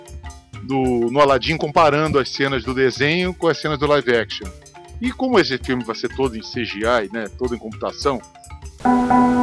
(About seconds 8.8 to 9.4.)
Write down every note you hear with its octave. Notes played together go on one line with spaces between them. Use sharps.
B3
B3